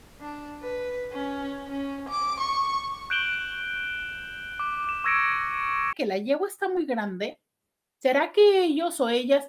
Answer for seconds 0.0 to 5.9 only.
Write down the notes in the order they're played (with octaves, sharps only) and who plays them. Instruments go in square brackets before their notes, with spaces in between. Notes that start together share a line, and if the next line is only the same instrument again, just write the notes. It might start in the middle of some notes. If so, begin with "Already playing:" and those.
[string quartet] D4
B4
C#4
C#4
D6
C#6
[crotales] F#6 G6 D7 E7 F#7 G7
D6
D6 E7
C#6 E6 G#6 A#6 C#7 D7